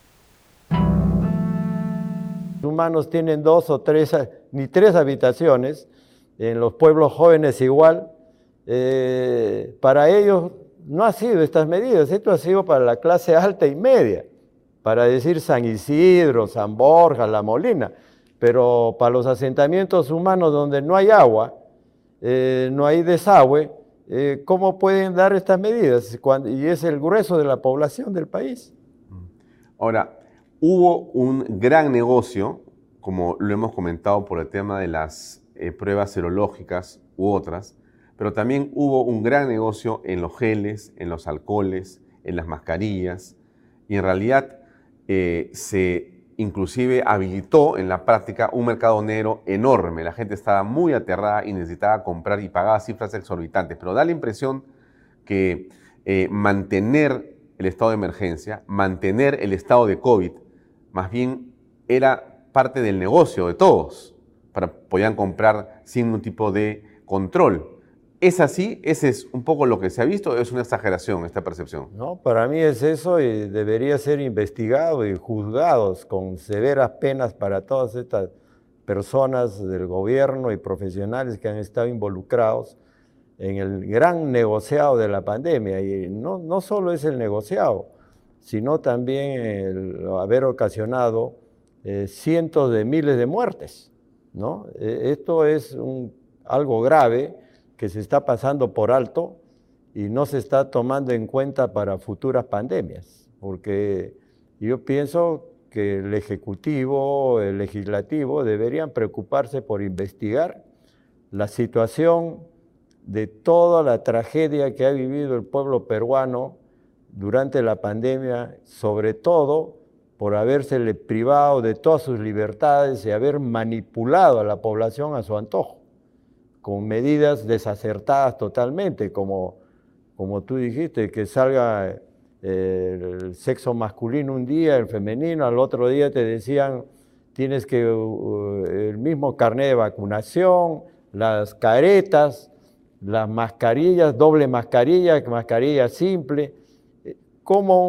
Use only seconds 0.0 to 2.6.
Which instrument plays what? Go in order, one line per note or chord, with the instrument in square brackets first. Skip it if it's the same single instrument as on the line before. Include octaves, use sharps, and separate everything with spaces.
[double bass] G1 C2 [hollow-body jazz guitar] E3 F#3 B5
[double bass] A3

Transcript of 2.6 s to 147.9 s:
humanos tienen dos o tres, ni tres habitaciones, en los pueblos jóvenes igual. Eh, para ellos no ha sido estas medidas, esto ha sido para la clase alta y media, para decir San Isidro, San Borja, La Molina, pero para los asentamientos humanos donde no hay agua, eh, no hay desagüe, eh, ¿cómo pueden dar estas medidas? y es el grueso de la población del país. Ahora, hubo un gran negocio, como lo hemos comentado por el tema de las eh, pruebas serológicas u otras, pero también hubo un gran negocio en los geles, en los alcoholes, en las mascarillas, y en realidad eh, se inclusive habilitó en la práctica un mercado negro enorme. La gente estaba muy aterrada y necesitaba comprar y pagaba cifras exorbitantes, pero da la impresión que eh, mantener el estado de emergencia, mantener el estado de COVID, más bien era parte del negocio de todos para podían comprar sin ningún tipo de control. ¿Es así? ¿Ese es un poco lo que se ha visto es una exageración esta percepción? No, para mí es eso y debería ser investigado y juzgados con severas penas para todas estas personas del gobierno y profesionales que han estado involucrados en el gran negociado de la pandemia. Y no, no solo es el negociado, sino también el haber ocasionado eh, cientos de miles de muertes. ¿No? E, esto es algo grave que se está pasando por alto y no se está tomando en cuenta para futuras pandemias, porque yo pienso que el Ejecutivo, el Legislativo deberían preocuparse por investigar la situación de toda la tragedia que ha vivido el pueblo peruano durante la pandemia, sobre todo por habérsele privado de todas sus libertades y haber manipulado a la población a su antojo, con medidas desacertadas totalmente, como, como tú dijiste, que salga eh, el sexo masculino un día, el femenino, al otro día te decían tienes que uh, el mismo carnet de vacunación, las caretas, las mascarillas, doble mascarilla, mascarilla simple como